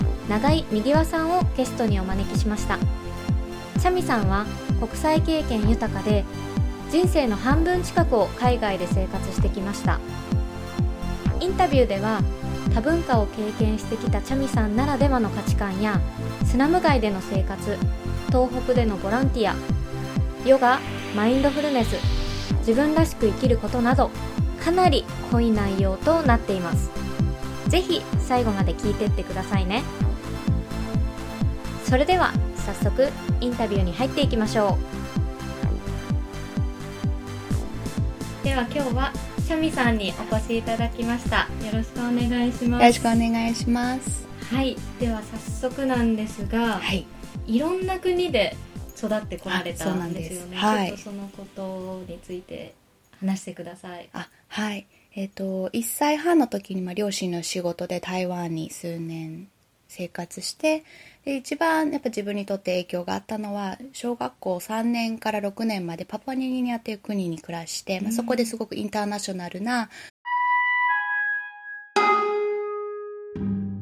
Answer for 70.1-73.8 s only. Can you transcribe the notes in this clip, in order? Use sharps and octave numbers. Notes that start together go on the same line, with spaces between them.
B5
G#5
G#4
G2